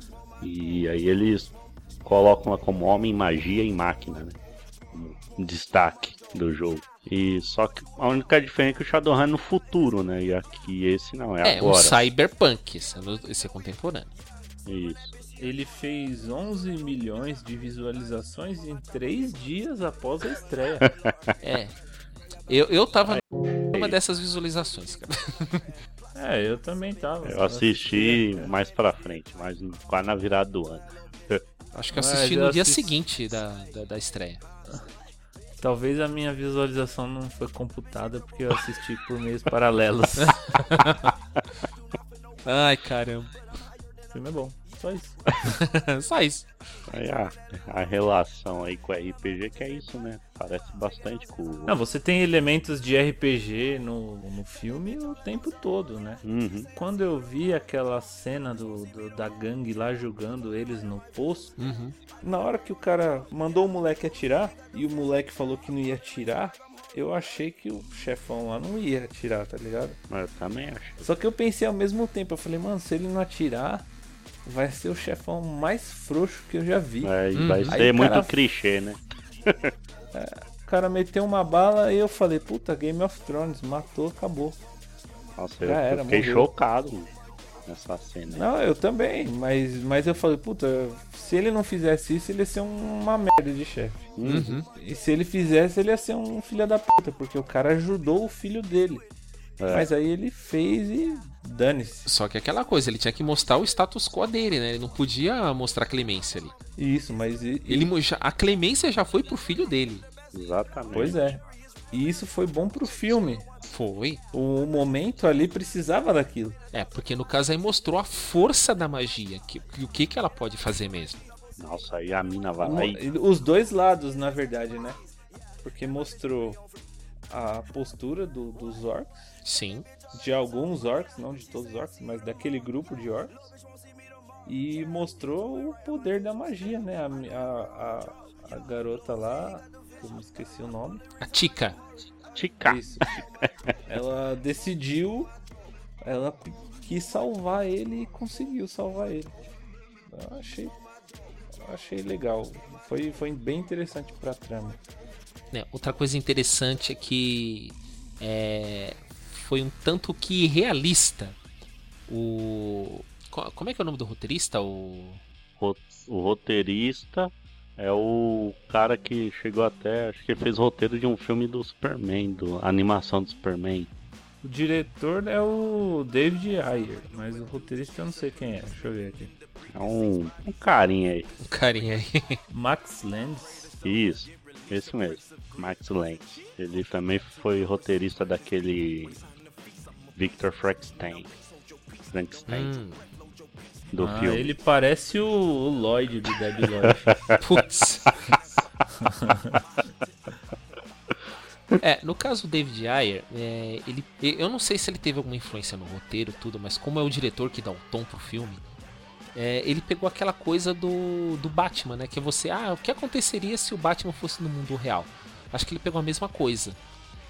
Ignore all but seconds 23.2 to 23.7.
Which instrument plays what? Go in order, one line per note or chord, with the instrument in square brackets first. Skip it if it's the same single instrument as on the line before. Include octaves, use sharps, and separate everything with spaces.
[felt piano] C#3 [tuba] F3